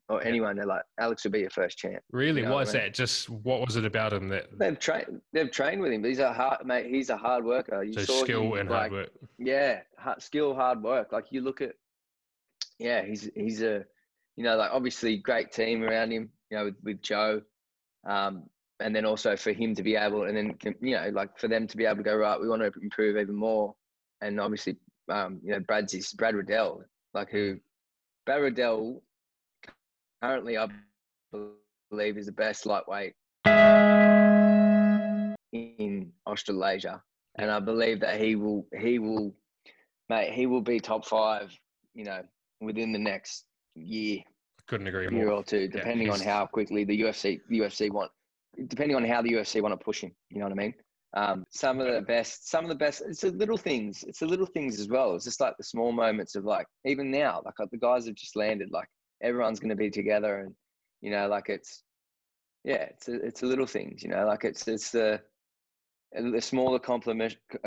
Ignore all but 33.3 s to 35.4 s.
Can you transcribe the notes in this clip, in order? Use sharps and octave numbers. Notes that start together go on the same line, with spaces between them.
G#3 E5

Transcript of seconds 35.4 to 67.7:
in Australasia, and I believe that he will he will, mate, he will be top five. You know, within the next year. Couldn't agree year more. Year or two, depending yeah, on how quickly the UFC UFC want, depending on how the UFC want to push him. You know what I mean? Um, some of the best, some of the best. It's the little things. It's the little things as well. It's just like the small moments of like even now, like the guys have just landed. Like everyone's going to be together, and you know, like it's yeah, it's a, it's the little things. You know, like it's it's the the small accomplishments